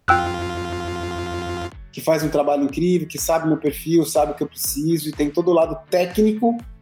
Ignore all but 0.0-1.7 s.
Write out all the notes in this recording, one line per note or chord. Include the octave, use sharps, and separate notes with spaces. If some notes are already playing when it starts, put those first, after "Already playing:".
F2 F4 G5 E6 F#6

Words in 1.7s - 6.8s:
que faz um trabalho incrível, que sabe meu perfil, sabe o que eu preciso, e tem todo o lado técnico,